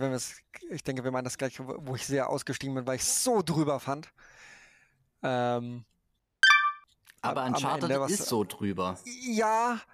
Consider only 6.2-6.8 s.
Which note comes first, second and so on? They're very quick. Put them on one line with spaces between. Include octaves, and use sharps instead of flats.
G6 A6 D6